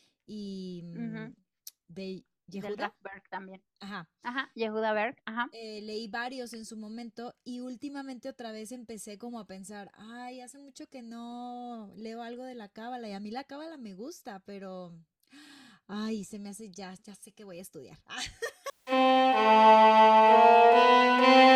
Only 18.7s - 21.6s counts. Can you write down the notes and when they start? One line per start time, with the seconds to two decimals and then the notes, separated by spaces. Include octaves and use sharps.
18.89 C4
19.35 A3
20.27 A#3
20.74 B3
21.20 C4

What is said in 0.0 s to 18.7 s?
y mm, de Yehuda. Rathberg también. Ajá. Ajá, Yehuda Berg, ajá. Eh, leí varios en su momento y últimamente otra vez empecé como a pensar, ay, hace mucho que no leo algo de la cábala y a mí la cábala me gusta, pero, ay, se me hace ya, ya sé que voy a estudiar.